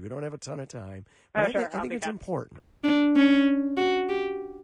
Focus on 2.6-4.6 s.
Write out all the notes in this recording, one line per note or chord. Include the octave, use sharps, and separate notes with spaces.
D4
C#4
F#4
G4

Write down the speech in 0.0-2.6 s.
We don't have a ton of time, but Oh, I, sure. think- I think it's important.